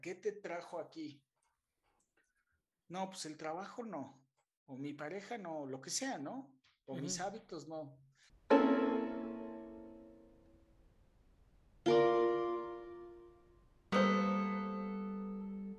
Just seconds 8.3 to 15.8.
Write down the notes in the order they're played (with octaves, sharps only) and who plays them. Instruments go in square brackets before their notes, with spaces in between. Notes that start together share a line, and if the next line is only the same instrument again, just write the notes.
[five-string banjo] A#3 C4 C#4 E4 A4
[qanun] F4 A#4 D5
[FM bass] G3 [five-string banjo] A#3 C5 [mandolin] B3 A4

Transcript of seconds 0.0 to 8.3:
¿Qué te trajo aquí? No, pues el trabajo no, o mi pareja no, lo que sea, ¿no? O mis hábitos no.